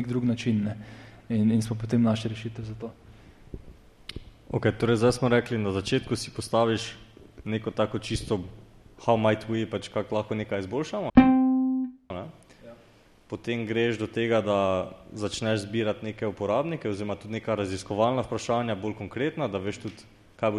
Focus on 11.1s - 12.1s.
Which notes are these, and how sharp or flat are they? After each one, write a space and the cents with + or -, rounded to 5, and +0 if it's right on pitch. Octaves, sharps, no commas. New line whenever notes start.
C4 -10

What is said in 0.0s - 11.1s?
nek drug način. Ne? In, in smo potem našli rešitev za to. Okay, torej zdaj smo rekli, na začetku si postaviš neko tako čisto how might we, pač kako lahko nekaj izboljšamo.